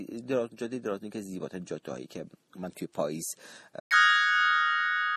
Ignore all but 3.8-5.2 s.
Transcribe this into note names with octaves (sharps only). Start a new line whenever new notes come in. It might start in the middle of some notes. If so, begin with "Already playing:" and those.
D#6 F6 F#6 G#6 A#6 C#7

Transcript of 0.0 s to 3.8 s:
دراز جاده درازنو که زیباترین جاده هایی که من توی پاییز